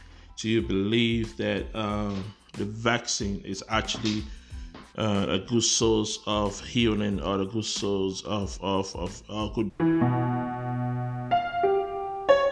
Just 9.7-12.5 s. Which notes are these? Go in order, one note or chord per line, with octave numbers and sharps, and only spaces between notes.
E3
B2
F5
G4
C#5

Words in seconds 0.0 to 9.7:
Do you believe that um, the vaccine is actually uh, a good source of healing or a good source of, of, of uh, good